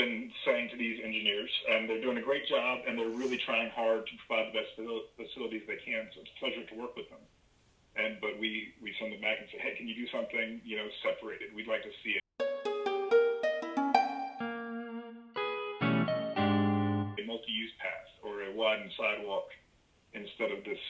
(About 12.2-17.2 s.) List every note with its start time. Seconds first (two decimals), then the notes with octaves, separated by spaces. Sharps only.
12.40 C#5
12.65 G#4
12.86 G4
13.11 A#4
13.43 D#5
13.62 E4
13.77 C#4
13.94 G5
14.40 A#3
15.36 G#4 B4
15.81 B2 E3 G3 A3 C#4
16.08 D#5
16.36 G#2 G#3 D4 G4